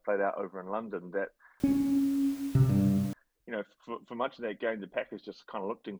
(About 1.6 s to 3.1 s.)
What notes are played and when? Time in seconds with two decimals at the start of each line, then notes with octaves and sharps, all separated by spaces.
1.63 C#4
2.55 C3
2.69 G2